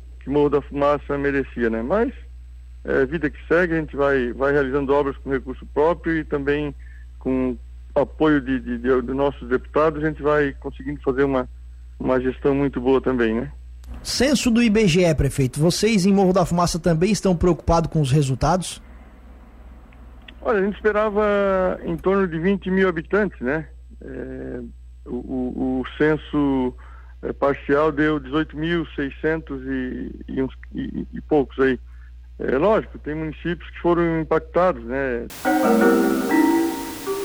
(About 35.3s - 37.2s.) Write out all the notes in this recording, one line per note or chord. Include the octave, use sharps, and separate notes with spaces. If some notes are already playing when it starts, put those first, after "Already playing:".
C4 D#4 C5 C#5 F#5
G3 A3 E4 A#4
B3 C4 E4 G4 A#4
C#4 D#4 E4
G4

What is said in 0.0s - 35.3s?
que Morro da Fumaça merecia, né? Mas é vida que segue, a gente vai, vai realizando obras com recurso próprio e também com apoio de, de, de, de nossos deputados, a gente vai conseguindo fazer uma uma gestão muito boa também, né? Censo do IBGE, prefeito. Vocês em Morro da Fumaça também estão preocupados com os resultados? Olha, a gente esperava em torno de 20 mil habitantes, né? É, o, o, o, censo é, parcial deu 18.600 e, e, e, e poucos aí. É lógico, tem municípios que foram impactados, né?